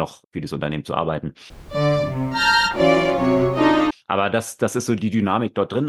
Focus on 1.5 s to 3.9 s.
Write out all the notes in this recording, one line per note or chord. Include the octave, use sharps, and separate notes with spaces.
D3 D5
C3
A5 A#5 F6 G6 A#6
E3 F#3 C#4 F4 D5
C3 F#3 C#5
D4 D#4 F4 A4 D#5